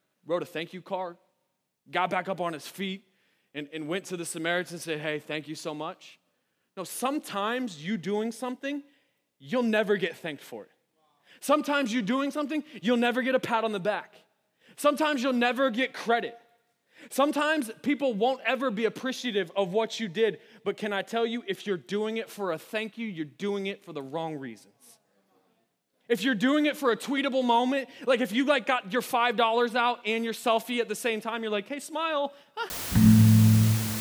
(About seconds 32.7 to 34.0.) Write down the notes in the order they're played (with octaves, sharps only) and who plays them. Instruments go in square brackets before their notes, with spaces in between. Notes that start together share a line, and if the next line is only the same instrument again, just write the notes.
[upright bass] A2 F3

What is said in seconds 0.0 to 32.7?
wrote a thank you card, got back up on his feet, and, and went to the Samaritans and said, Hey, thank you so much? No, sometimes you doing something, you'll never get thanked for it. Sometimes you doing something, you'll never get a pat on the back. Sometimes you'll never get credit. Sometimes people won't ever be appreciative of what you did, but can I tell you, if you're doing it for a thank you, you're doing it for the wrong reasons. If you're doing it for a tweetable moment, like if you like got your $5 out and your selfie at the same time, you're like, hey, smile,